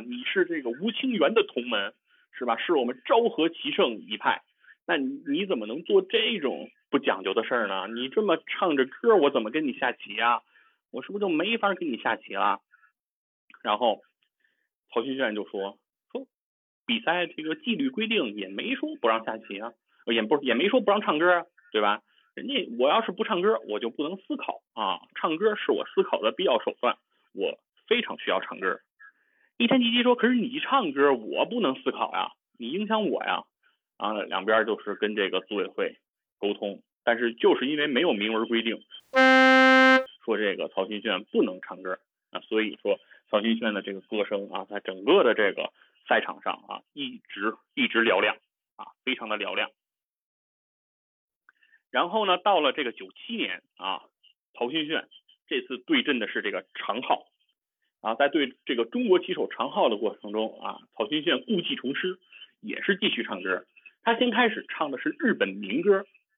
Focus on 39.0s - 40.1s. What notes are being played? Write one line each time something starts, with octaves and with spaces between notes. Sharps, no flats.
C4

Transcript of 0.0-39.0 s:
你是这个吴清源的同门是吧？是我们昭和棋圣一派，那你你怎么能做这种不讲究的事儿呢？你这么唱着歌，我怎么跟你下棋啊？我是不是就没法跟你下棋了？然后曹勋炫就说说比赛这个纪律规定也没说不让下棋啊，也不也没说不让唱歌啊，对吧？人家我要是不唱歌，我就不能思考啊！唱歌是我思考的必要手段，我非常需要唱歌。一天吉吉说：“可是你唱歌，我不能思考呀，你影响我呀！”啊，两边就是跟这个组委会沟通，但是就是因为没有明文规定